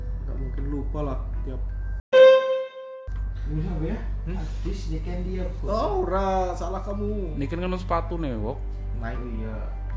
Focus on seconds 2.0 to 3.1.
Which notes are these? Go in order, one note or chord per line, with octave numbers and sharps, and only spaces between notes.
C5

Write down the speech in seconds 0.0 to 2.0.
Nggak mungkin lupa lah tiap.